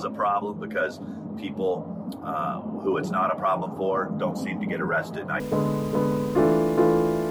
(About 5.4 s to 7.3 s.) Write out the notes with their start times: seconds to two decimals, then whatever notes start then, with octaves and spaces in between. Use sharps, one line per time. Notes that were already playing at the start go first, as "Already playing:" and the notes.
Already playing: D3 G#3 B3
5.52 D3 G#3 B3
5.93 D3 G#3 B3
6.35 E3 A3 D4 F4
6.78 E3 A3 D4 F4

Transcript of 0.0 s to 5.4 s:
a problem because people uh, who it's not a problem for don't seem to get arrested, and I